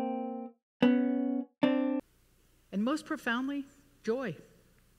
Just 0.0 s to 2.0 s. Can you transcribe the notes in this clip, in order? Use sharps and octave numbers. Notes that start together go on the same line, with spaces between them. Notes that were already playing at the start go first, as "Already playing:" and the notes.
Already playing: A#3 C4
B3 C#4
C4 D4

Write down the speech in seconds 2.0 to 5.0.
And most profoundly, joy.